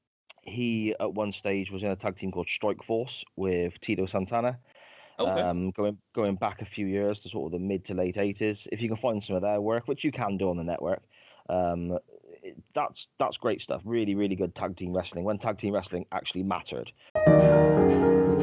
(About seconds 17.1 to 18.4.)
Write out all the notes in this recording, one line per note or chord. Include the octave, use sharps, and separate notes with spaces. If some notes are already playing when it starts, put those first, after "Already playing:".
D#5
D#2 D#3 F#3 D5
A#4
F#2 D#3 F#3 G#4
A#4
D3 F#3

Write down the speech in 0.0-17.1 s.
he at one stage was in a tag team called Strike Force with Tito Santana. Okay. Um, going going back a few years to sort of the mid to late eighties. If you can find some of their work, which you can do on the network, um, that's that's great stuff. Really, really good tag team wrestling. When tag team wrestling actually mattered,